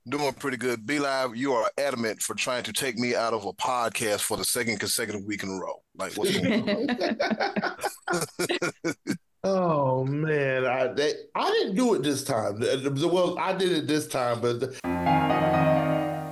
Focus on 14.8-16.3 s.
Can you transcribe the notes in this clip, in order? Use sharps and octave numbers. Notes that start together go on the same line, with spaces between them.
F2
D#3 F5 G#5
F2 D#5 F#5
D#3 D#5 F#5
D5 F5